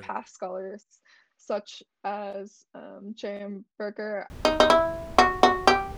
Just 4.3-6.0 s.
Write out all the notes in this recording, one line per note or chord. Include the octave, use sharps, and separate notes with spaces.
D#4
D#4
E4
F#4
F#4
G4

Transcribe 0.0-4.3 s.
past scholars such as um, J.M. Berger,